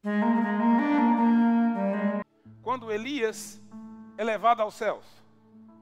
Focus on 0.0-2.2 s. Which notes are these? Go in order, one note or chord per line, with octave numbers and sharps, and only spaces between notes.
G#3
A#3
A#3
G#3
A#3
D4
A#3
A#3
G3
G#3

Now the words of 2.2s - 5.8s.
quando Elias é levado aos céus?